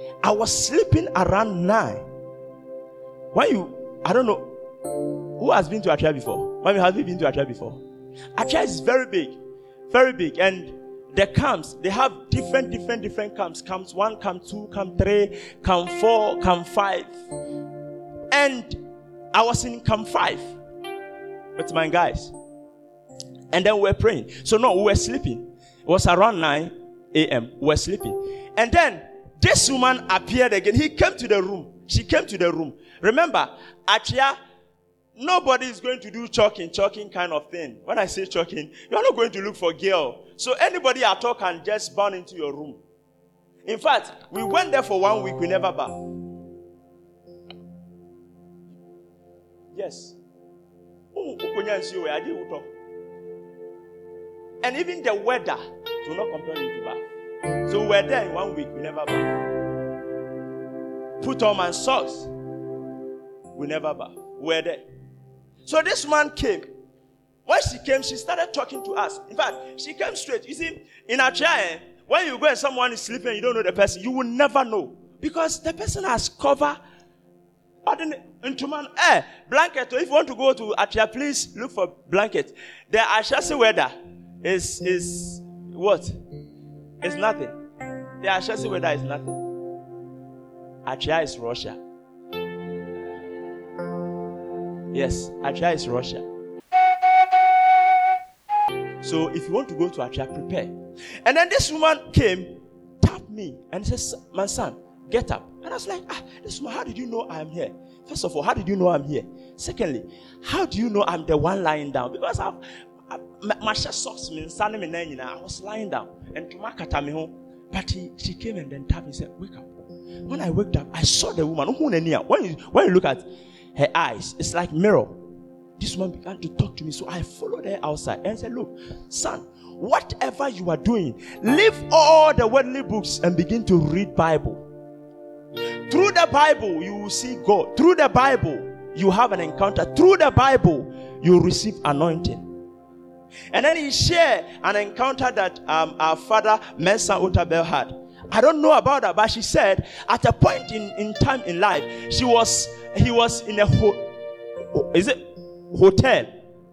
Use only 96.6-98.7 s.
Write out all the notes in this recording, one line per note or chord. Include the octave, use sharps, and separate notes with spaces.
F#5
F#5
F#5
G#5